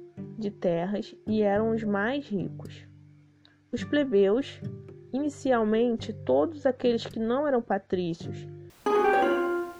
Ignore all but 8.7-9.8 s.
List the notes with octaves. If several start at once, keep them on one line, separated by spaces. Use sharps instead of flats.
G#4
F#4
G4
C#5
F4